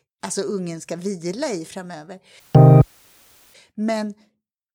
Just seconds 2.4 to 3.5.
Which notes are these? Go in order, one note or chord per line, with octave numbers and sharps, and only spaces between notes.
C3 D#3